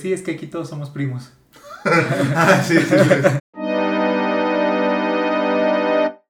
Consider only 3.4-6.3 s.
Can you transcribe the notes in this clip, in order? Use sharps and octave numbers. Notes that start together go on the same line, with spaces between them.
G3 B3 D4 D#4 D#5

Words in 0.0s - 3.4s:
Sí, es que aquí todos somos primos. Ah, sí, sí, sí.